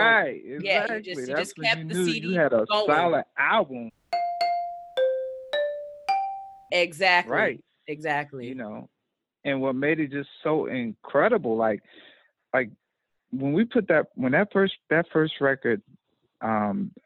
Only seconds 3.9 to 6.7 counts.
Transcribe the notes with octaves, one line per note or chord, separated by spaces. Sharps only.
F5
F5
C5
D5
G5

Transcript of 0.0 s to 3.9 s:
right. Yeah, Exactly. you just- you That's just kept you the knew CD you had a going. solid album.